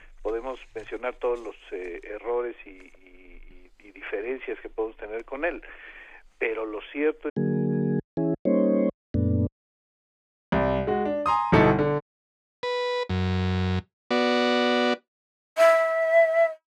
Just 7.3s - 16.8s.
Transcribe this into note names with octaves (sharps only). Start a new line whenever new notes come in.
D3 F#3 A#3 G#4
E3 C#4 E4 G#4
G3 A#3 C#4 D#4 C5 C#5
F#2 A#2 A3 B3 D4
C2 D5
G#3 F#4
D4
G#5 A#5 C6 D#6
G1 B2 D#4 E4 A4 C#7
D3
B4
F#2
B3 F#4 D5
E5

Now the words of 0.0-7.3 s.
podemos mencionar todos los eh, errores y, y, diferencias que podemos tener con él, pero lo cierto